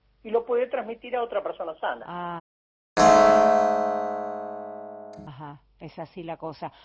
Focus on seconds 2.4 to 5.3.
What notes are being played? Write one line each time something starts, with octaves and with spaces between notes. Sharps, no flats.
G#2 A3